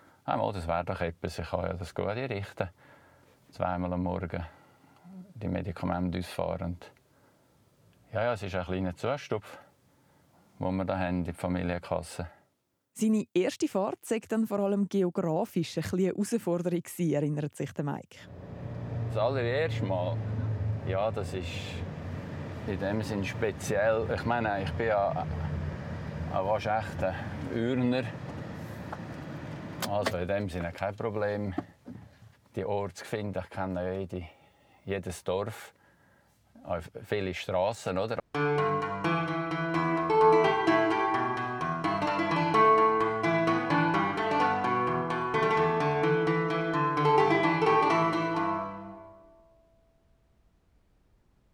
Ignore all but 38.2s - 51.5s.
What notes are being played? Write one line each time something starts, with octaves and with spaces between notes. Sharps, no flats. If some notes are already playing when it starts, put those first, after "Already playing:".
D3
G2
G2
E3
E3
E3
E2 E4
E2
A4
E2
E4
A2 G4
A2 E4
A2 G4
B2
B2
E2
G2 E4
D4
G2
E4
E3
D4
A2 A3
A2
A2
E3 E4
A2 B3
E3 D4
G2 G3
G2 A3
D4
G2 B3
B2
E2
B2
E2 A3
G3
A3
E2
D3
E3
E3
E3
D3
D3
A4
G2 G4
E4
E3 D4
A4
A2 G4
D4
E3 E4
E3 E4
G2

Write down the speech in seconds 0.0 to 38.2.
ah, das wäre doch etwas, ich kann ja das gut einrichten. Zweimal am Morgen die Medikamente ausfahren. Ja, ja, es ist ein kleiner Zustupf, den wir da haben in der Familienkasse. Seine erste Fahrt war dann vor allem geografisch eine Herausforderung, erinnert sich der Mike. Das allererste Mal, ja, das ist in dem Sinn speziell. Ich meine, ich bin ja ein echter Urner. Also in dem Sinne kein Problem, die Orte zu finden. Ich kenne jede, jedes Dorf, viele Straßen, oder?